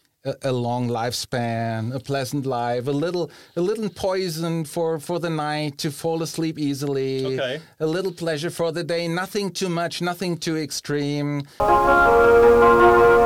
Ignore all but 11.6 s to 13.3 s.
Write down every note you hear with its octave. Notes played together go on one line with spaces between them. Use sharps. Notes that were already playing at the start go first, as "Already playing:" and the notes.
Already playing: G#3 C#4 D#5
F4 G#5
C#4
A#3
A#3
A#3 G#5
F4
F4 A#5
A#3